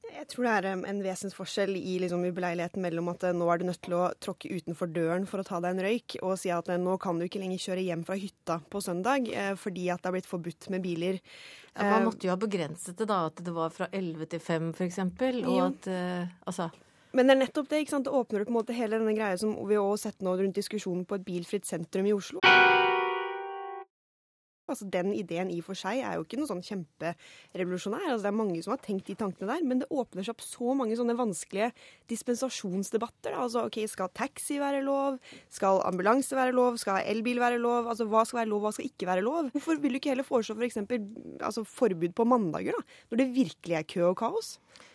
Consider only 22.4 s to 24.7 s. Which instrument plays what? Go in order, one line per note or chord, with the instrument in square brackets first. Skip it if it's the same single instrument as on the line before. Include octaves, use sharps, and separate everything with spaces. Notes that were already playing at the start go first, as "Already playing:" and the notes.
[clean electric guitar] F#4 G4 A#4 B4 F#5